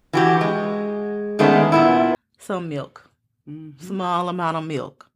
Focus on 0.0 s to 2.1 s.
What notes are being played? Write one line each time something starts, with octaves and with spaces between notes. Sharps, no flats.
E3 F#4 G4
G#3
D#3 G#3 A3 B3 C#4 D4
A#2 B3 E4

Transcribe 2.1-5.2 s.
some milk, small amount of milk.